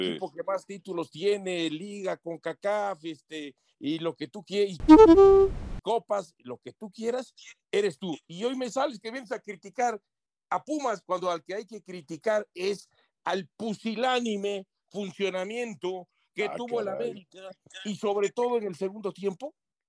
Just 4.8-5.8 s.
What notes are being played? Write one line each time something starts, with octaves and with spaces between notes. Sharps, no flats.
D#4
A4
E4
G4